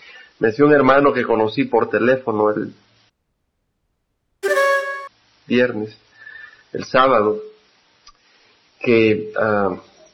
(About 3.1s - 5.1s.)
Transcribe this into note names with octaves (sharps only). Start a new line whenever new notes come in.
G4
D5
C#5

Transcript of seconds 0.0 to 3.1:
Me decía un hermano que conocí por teléfono el